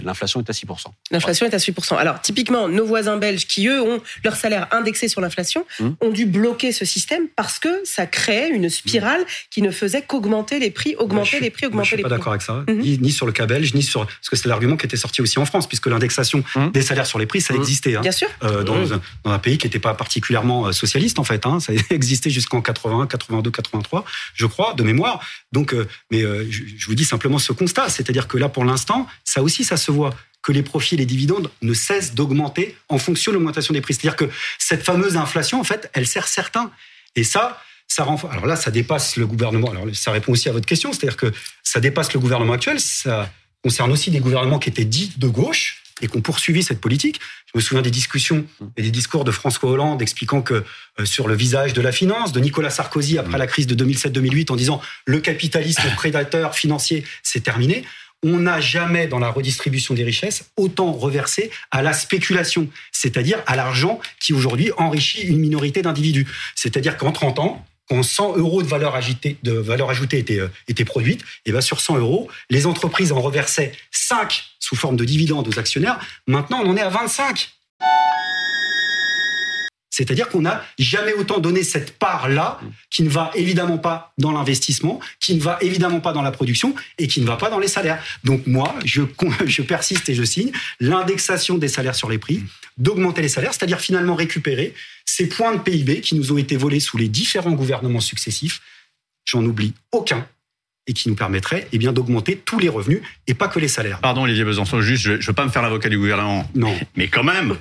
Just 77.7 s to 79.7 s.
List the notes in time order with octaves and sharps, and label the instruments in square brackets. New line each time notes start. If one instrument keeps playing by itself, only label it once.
[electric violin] F#5 A5
G#6 A#6